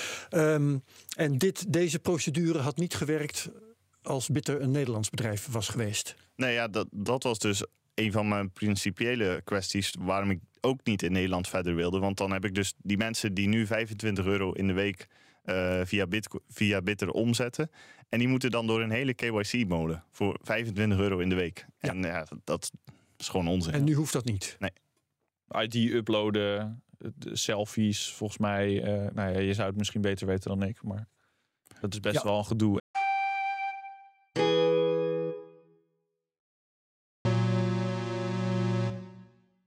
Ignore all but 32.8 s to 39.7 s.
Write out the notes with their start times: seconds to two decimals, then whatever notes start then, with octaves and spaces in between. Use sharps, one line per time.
32.95 G5
34.36 E3 G#4
37.25 A#2 F#3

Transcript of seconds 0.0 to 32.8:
Ehm, en dit, deze procedure had niet gewerkt als Bitter een Nederlands bedrijf was geweest. Nee, ja, dat, dat was dus een van mijn principiële kwesties waarom ik ook niet in Nederland verder wilde. Want dan heb ik dus die mensen die nu 25 euro in de week via, Bitco- via Bitter omzetten. En die moeten dan door een hele KYC-molen voor 25 euro in de week. En ja, dat, dat is gewoon onzin. En nu hoeft dat niet. ID uploaden, de selfies, volgens mij. eh, nou ja, je zou het misschien beter weten dan ik, maar dat is best Ja. wel een gedoe.